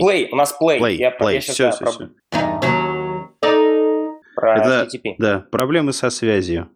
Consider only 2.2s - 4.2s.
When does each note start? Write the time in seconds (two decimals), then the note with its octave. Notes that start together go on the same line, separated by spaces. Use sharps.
2.32 E2 G2 D#4
2.62 D#2 F#3 C#4
3.43 D#4 A4 D5